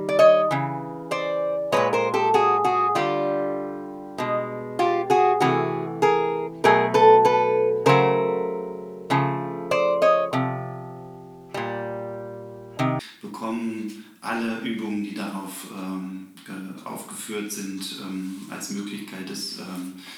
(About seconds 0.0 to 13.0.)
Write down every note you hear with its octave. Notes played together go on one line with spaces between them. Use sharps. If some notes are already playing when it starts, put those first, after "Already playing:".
Already playing: D#3 G3
D5
C#5 D#5
C#3 E3
C5 D5
A#2 F3 G#3 B4 C#5
A#4 C5
G4 A4
F#4 G#4
F#4 G#4
D3 G3 F4 G4
B2 G#3
F4 G4
F#4 G#4
C3 E3 A3 F#4 G#4
G#4 A#4
B2 F#3 A3 G#4 A#4
A4 B4
A4 B4
C#3 F#3 A3 A#4 C5
C#3 F3 A3
C5 D5
C#5 D#5
C3 F3
A#2 G3
C3 D#3